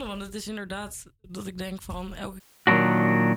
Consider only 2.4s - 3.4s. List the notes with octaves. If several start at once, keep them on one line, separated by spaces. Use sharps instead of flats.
A#2 D#3 F#3 C4 D4 F#4